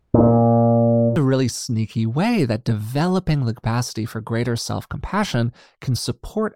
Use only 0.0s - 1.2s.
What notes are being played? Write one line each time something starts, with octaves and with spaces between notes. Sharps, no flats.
A#2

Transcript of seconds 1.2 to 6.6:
a really sneaky way that developing the capacity for greater self compassion can support